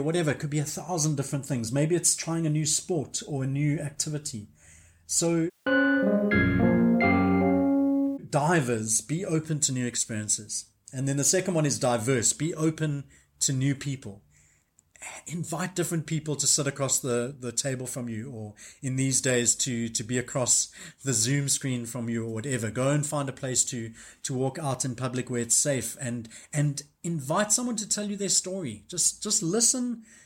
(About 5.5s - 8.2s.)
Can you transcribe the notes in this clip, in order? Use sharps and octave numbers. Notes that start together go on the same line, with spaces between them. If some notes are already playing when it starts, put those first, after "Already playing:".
C#4 C5 F#6
G3 G#3
A#1 F#2 F4 F6 G#6 C7
F3 A#3
F#2 G4 F5 C7
C#4